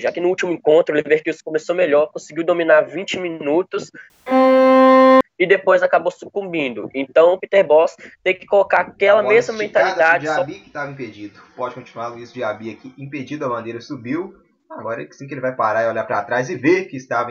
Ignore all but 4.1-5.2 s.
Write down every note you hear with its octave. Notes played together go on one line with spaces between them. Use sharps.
C4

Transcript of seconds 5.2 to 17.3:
e depois acabou sucumbindo. Então o Peter Boss tem que colocar aquela mesma mentalidade. O Diaby só... que estava impedido. Pode continuar, Luiz Diaby aqui impedido, a bandeira subiu. Agora é sim que ele vai parar e olhar para trás e ver que estava